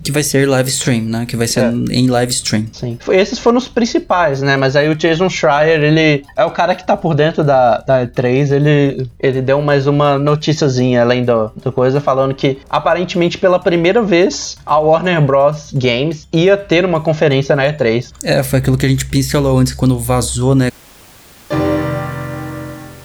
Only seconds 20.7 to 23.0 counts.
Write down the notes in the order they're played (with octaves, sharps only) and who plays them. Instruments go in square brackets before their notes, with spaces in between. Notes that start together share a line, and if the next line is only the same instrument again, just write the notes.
[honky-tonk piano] F1 D#3 D5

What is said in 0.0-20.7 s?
Que vai ser live stream, né? Que vai ser É. em live stream. Sim. Esses foram os principais, né? Mas aí o Jason Schreier, ele é o cara que tá por dentro da, da E3, ele, ele deu mais uma noticiazinha além do, do coisa, falando que aparentemente pela primeira vez a Warner Bros. Games ia ter uma conferência na E3. É, foi aquilo que a gente pincelou antes, quando vazou, né?